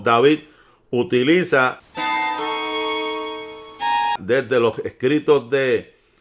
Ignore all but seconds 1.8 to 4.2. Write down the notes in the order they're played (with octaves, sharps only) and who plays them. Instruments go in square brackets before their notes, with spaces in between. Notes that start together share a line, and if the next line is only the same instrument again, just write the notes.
[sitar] B3 D#4 [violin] A5 C7
[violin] D#4 C#6 [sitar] A4
[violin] G#5 A#5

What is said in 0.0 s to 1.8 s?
David utiliza